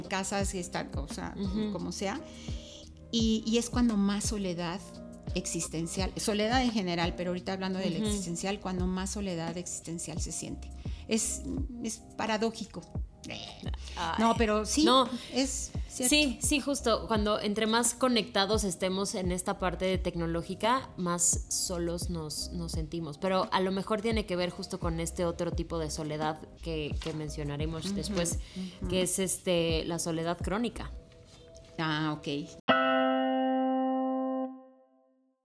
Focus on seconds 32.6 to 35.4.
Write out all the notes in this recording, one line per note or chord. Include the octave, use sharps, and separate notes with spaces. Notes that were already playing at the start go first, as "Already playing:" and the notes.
C4 E5 E6 F#6